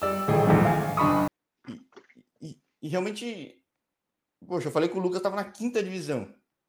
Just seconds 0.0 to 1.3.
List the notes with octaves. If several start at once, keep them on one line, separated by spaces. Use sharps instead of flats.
G3 D5 E6
D#1 A1 A2 G#4 G5
A#1 E2 G#2
F5 G#5
F#1 D4 B5 C#6 D#6